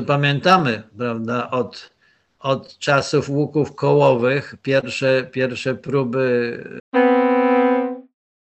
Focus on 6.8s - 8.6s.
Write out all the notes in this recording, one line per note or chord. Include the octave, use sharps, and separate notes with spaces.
B3 C4